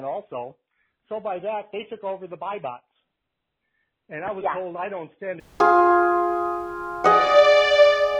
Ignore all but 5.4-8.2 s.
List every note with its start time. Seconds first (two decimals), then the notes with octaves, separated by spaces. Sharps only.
5.60 F4 G#4
7.04 G#4 D5 D#5 F#5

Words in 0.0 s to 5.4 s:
also. So by that, they took over the buy box. And I was yeah. told I don't stand